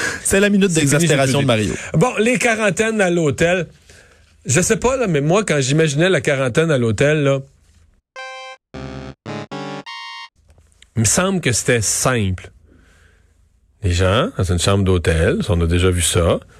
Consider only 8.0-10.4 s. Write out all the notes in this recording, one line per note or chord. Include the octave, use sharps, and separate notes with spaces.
C5 G5
C#2 C3
A2 D3 G#3
D3 G3 C#4
A#5 C6 C#6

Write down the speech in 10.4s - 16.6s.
il me semble que c'était simple. Les gens, dans une chambre d'hôtel, on a déjà vu ça,